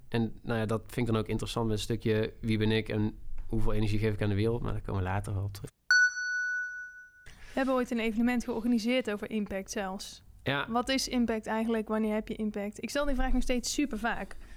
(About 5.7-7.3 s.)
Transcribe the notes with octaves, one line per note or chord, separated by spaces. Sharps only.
F#6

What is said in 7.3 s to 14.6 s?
We hebben ooit een evenement georganiseerd over impact zelfs. Ja, Wat is impact eigenlijk? Wanneer heb je impact? Ik stel die vraag nog steeds super vaak.